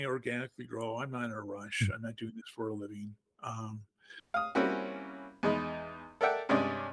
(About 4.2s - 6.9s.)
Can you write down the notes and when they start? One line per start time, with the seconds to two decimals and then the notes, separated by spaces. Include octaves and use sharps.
4.34 F5 D#6
4.55 G3 A#3 C4 C#4 E4 F#4
5.43 E2 G#3 D#4 B5
6.21 A4 A#4 D5 E5 F#5 G5
6.49 G2 C3 G#3 C#4 G#4 D5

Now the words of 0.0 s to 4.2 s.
organically grow. I'm not in a rush. I'm not doing this for a living. Um,